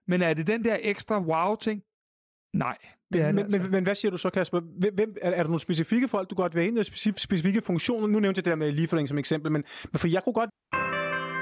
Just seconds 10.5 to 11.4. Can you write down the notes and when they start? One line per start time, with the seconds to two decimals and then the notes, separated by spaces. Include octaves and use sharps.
10.73 E3 G3 C4 C5
10.93 D5
11.12 C5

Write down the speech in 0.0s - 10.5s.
Men er det den der ekstra wow-ting? Nej, det er Men, det altså. men, men hvad siger du så, Kasper? Hvem, er, er der nogle specifikke folk, du godt vil have ind, specifikke funktioner? Nu nævnte jeg det der med ligeforlæng som eksempel, men, men for jeg kunne godt